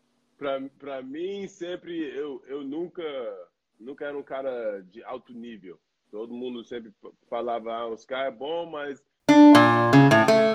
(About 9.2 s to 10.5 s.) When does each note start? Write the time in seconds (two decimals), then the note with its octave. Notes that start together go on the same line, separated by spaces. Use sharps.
9.29 D4
9.55 A#2
9.93 C#3
10.11 A2
10.28 A3